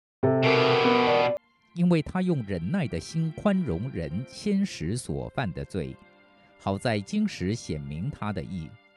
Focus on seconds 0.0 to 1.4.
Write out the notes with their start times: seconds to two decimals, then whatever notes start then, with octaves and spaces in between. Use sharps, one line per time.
0.23 C3 A4
0.43 B2 G4 A#4
0.84 B3
1.07 D5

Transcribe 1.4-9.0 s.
因为他用忍耐的心宽容人先时所犯的罪，好在今时显明他的义，